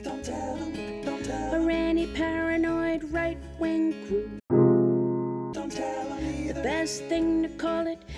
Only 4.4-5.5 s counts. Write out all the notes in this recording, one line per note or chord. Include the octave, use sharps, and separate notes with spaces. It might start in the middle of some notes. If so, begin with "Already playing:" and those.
C3 F3 G#3